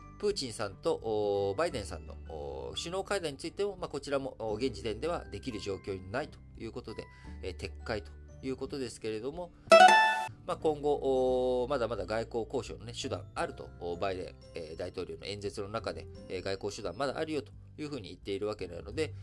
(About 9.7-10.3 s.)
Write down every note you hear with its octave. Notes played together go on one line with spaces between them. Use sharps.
E5
F#5
A5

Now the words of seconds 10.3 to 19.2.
まあ、今後、まだまだ外交交渉の、ね、手段あると、バイデン大統領の演説の中で、外交手段まだあるよというふうに言っているわけなので、